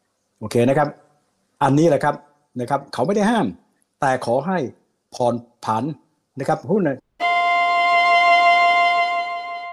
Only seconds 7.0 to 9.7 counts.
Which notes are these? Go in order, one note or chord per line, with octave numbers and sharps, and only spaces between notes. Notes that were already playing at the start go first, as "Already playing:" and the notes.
F5 C6